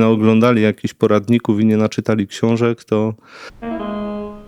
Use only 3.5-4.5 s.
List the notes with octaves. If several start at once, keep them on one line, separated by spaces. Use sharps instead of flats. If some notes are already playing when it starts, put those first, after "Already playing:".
A#3
E4
G#3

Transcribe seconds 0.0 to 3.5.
naoglądali jakichś poradników i nie naczytali książek, to